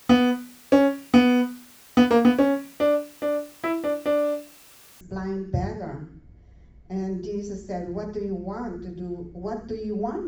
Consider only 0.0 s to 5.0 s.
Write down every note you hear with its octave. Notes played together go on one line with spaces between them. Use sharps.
B3
C#4
B3
B3
A#3
B3
C#4
D4
D4
E4
D4
D4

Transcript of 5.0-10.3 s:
blind beggar. And Jesus said, What do you want to do? What do you want